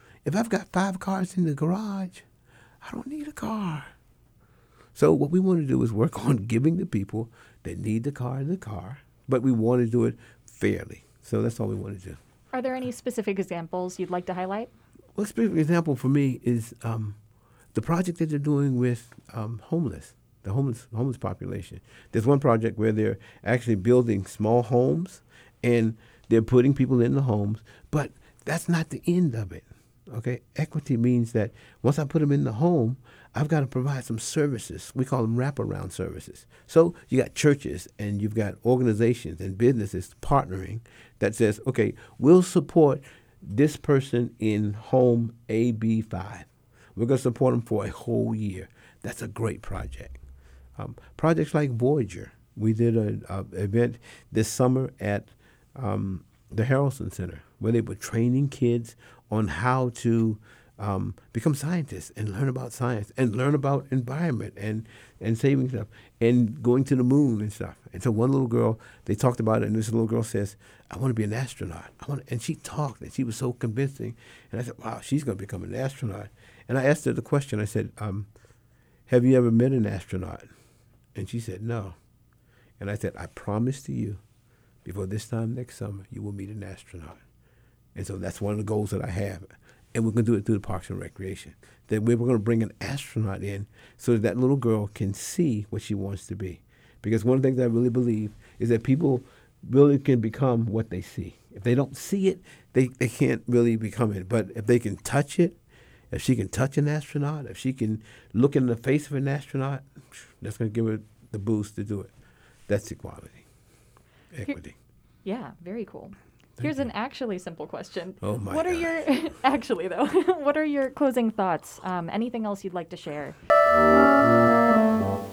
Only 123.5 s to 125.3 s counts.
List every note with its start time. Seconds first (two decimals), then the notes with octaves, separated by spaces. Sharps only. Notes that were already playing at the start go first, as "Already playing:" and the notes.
Already playing: D5 E5
123.67 D#2
123.92 C#4
124.18 A#2
124.42 A#3
124.68 A3
124.92 G2